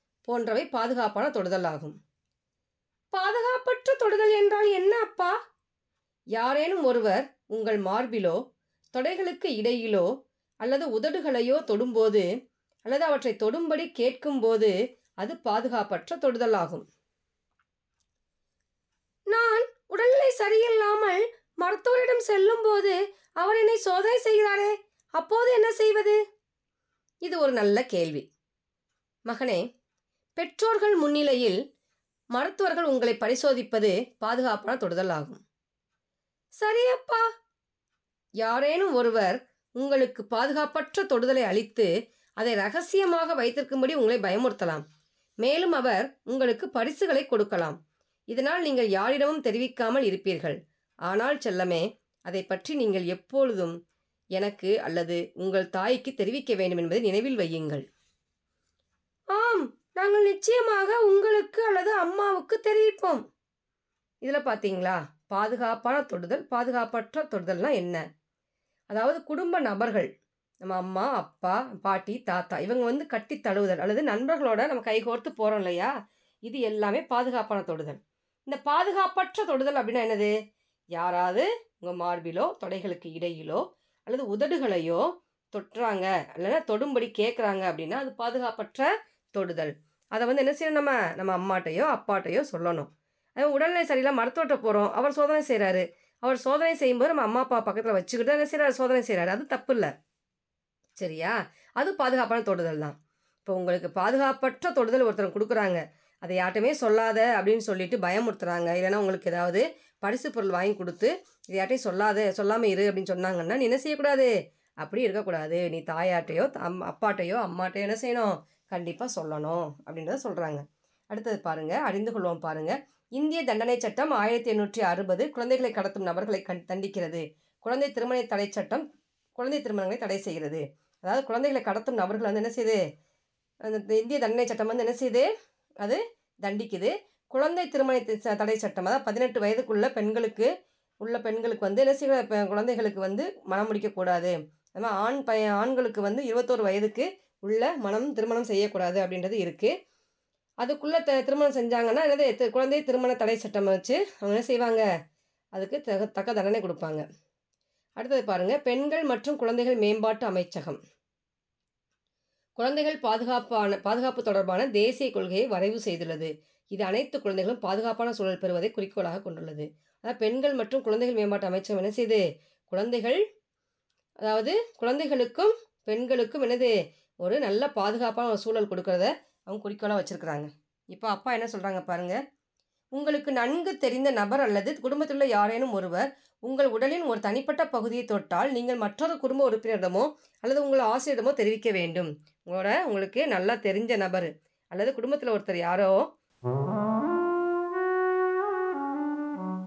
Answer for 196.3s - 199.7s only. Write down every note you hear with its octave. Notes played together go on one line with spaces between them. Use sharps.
B2
C#3
F#3
A3
G#3
A3
D4
F4
F#4
G#4
F#4
C#4
D4
D4
F#3